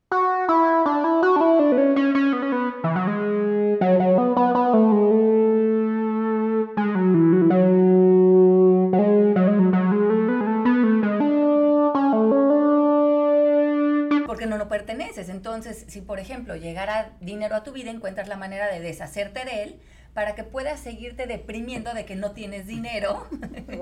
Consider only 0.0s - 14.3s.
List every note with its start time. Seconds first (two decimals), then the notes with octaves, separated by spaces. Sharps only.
0.11 F#4
0.48 E4
0.86 D4
1.04 E4
1.23 F#4
1.36 D4
1.41 E4
1.59 D4
1.72 B3
1.78 C#4
1.96 C#4
2.15 C#4
2.33 B3
2.42 C#4
2.52 B3
2.84 E3
2.96 F#3
3.07 G#3
3.81 F#3
4.00 F#3
4.18 B3
4.37 B3
4.55 B3
4.73 A3
4.92 G#3
5.11 A3
6.77 G#3
6.95 F#3
7.14 E3
7.33 F#3
7.42 E3
7.50 F#3
8.93 F#3
8.99 G#3
9.36 F#3
9.48 G#3
9.59 F#3
9.73 F#3
9.92 G#3
10.10 A3
10.28 B3
10.41 G#3
10.47 A3
10.65 B3
10.83 A3
11.03 G#3
11.20 D4
11.95 C#4
12.13 A3
12.31 C#4
12.50 D4
14.11 D4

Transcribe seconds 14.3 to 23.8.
Porque no lo perteneces. Entonces, si por ejemplo llegara dinero a tu vida, encuentras la manera de deshacerte de él para que puedas seguirte deprimiendo de que no tienes dinero.